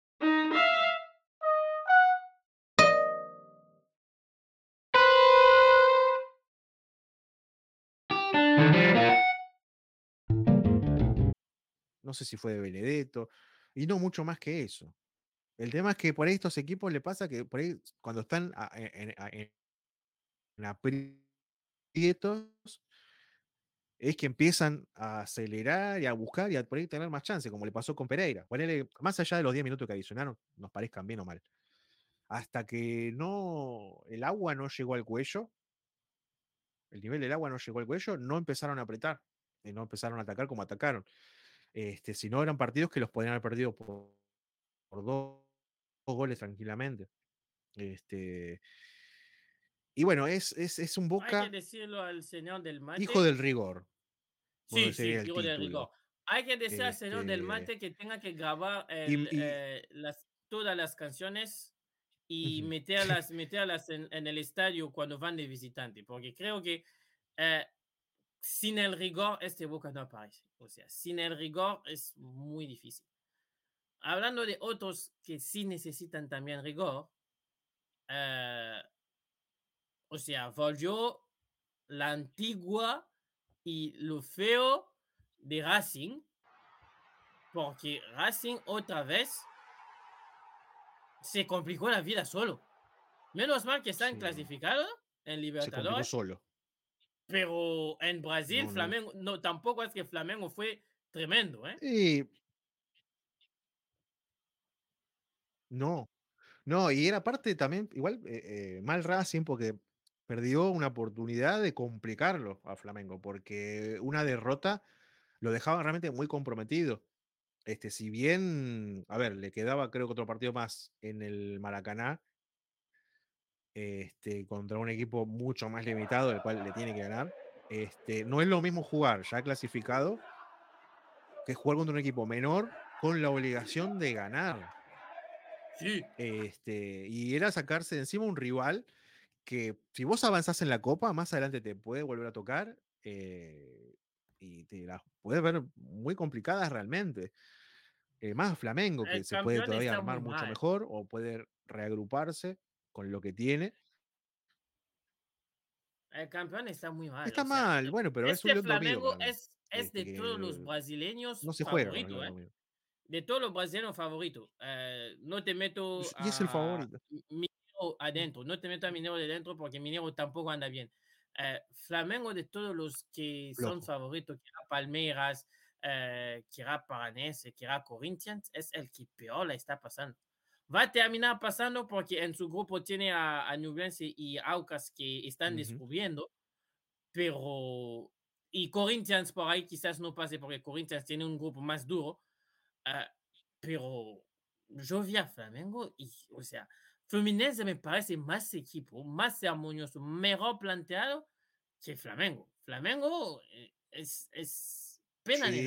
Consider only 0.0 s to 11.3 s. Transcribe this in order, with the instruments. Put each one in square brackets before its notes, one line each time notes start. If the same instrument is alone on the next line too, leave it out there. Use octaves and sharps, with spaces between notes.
[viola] D#4
E5 F5
[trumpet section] D#5
F#5
[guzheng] D#5
[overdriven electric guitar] B4 [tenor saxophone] C5
[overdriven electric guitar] G4
D4
D3 D#3
F3 G3
A#3 F4
F#5
[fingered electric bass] A2
C#3 E3 G3 A#3
E2 G#2 A#3
D2 D3
B1 A2
B1 G2 C#3